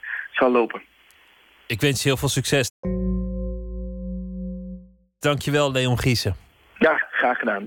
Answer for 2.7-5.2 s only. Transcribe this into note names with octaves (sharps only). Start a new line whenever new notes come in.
A1 F#3 C5